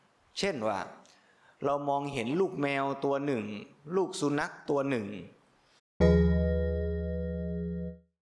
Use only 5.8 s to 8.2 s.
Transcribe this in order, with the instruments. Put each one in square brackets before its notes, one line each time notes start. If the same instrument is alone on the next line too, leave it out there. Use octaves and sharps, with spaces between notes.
[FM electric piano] D#2 F3 G#4 B4 D#5 A#6